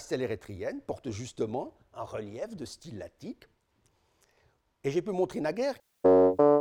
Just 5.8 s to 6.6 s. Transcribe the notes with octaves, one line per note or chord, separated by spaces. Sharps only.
F#2
D3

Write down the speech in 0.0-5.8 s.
stèle érythrienne porte justement un relief de style lattique, et j'ai pu montrer naguère